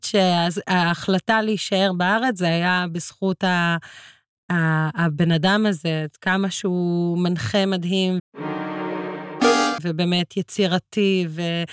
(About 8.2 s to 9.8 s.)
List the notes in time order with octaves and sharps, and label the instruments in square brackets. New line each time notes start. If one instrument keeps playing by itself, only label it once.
[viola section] D3 D#3 F#3
[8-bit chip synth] B3 A#4 [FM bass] D4 [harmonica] G4 G#4 F5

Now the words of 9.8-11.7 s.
ובאמת יצירתי